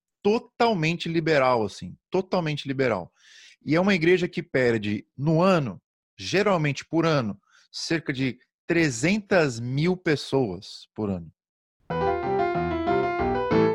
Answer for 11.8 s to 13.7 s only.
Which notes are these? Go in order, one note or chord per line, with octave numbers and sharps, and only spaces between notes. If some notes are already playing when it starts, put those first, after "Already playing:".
E2 B4
G4
F4
C3 G3 G4
F4
E2 F4
E4
C3 G3 F4
F4
B1 G4
B4
A2 E3 G3 A4